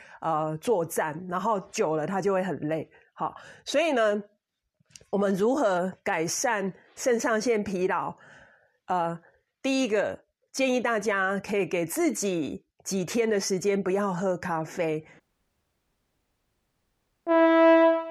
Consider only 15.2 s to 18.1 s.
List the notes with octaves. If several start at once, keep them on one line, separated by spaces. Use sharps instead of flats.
E4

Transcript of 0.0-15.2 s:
呃作战，然后久了它就会很累。好，所以呢，我们如何改善肾上腺疲劳？呃，第一个建议大家可以给自己几天的时间不要喝咖啡，